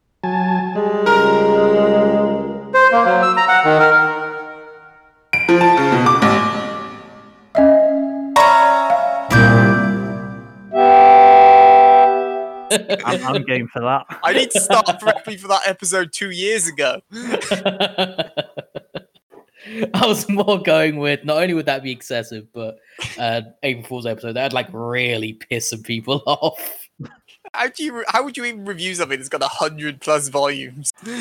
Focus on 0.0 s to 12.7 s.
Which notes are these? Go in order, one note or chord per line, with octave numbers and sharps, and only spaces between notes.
F#3 G#5 A5
G3 G#3
C#2 A#4
C5
A#3
F#3
E6
A#5
F#5
D#3
A#4
D7
F3
A5
C#3
B2
D6
A1
C#4 D#5 E5
C#4 D5 E5 A#5 B5 C#6
F5
C2 A#2 E4 D5 G6
B3 G4 E5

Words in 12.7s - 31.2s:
I'm, I'm game for that. I need to start prepping for that episode two years ago. I was more going with not only would that be excessive, but uh, April Fool's episode that'd like really piss some people off. How do you? How would you even review something that's got a hundred plus volumes?